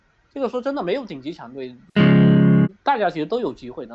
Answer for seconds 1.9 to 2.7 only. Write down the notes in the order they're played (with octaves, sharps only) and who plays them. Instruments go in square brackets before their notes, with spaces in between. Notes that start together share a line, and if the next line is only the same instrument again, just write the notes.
[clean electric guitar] C#3 F3 G#3